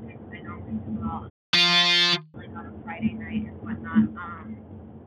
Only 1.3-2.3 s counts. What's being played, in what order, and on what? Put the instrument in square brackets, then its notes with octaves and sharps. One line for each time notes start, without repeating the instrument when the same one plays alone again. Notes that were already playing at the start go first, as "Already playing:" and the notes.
[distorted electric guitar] F3 F4